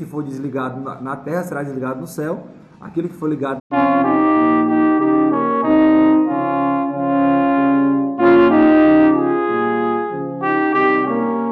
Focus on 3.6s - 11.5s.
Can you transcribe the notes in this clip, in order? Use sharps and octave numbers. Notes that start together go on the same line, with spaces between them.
C3 F3 C#4 F4
D#4 G4
A#2 F3
D#4 G4
C#3 F3 D#4 G4
A#3 C#4
C3 D#3 G3 C4 D#4
C#3 F3 C#4 F4
C#3 F3 C#4 F4
C#3 G3
A#2 F3 C#4 F4
D#4 G4
C#3 F3
F4 G#4
A#2 G3
C#3 F3
D#4 G4
C3 D#3 G3 D#4 G4
A#3 C#4